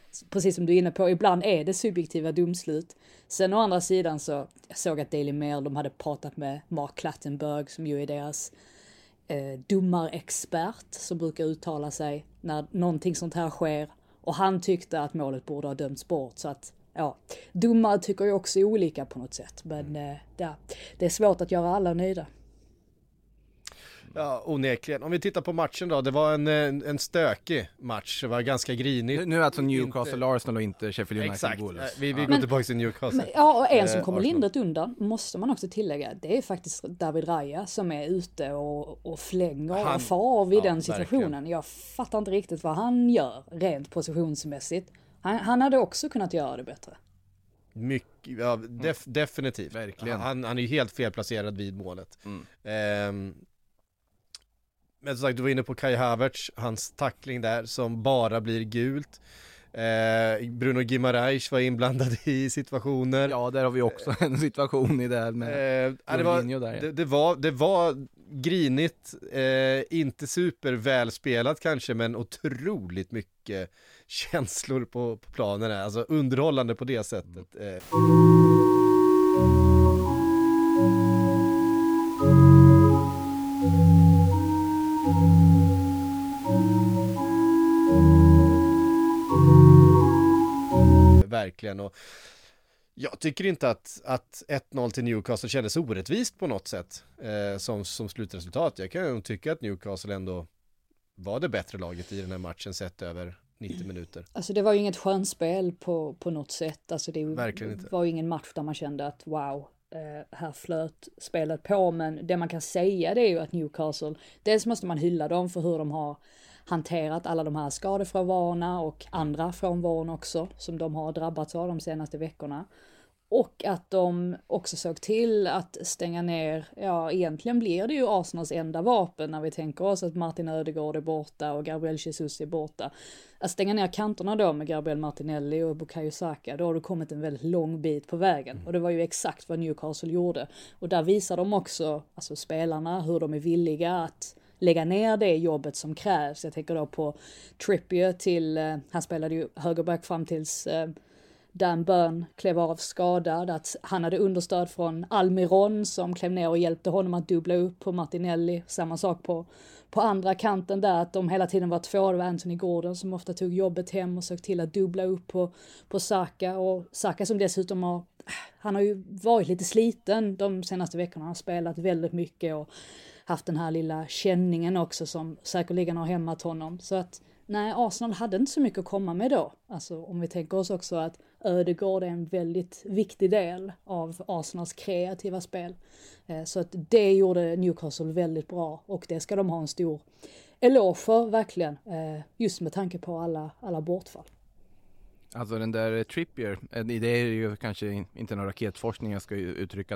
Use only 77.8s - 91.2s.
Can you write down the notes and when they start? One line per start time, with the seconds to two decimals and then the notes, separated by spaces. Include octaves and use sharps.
77.93 A2 E3 D#4 F#4
79.35 E2 B2 F#3
80.06 C#4 E4
80.77 A2 F#3
82.19 F#2 C#3 F#3 E4 G#4
82.91 C#4
83.62 F#2 E3
84.32 D#4
85.04 F#2 E3 C#4
86.46 A2 F#3 D#4
87.17 C#4 E4
87.89 E2 D#3 F#3
89.30 F#2 C#3 E3 D#4 F#4
90.01 C#4 E4
90.37 C#4
90.73 E2 B2 F#3 D#4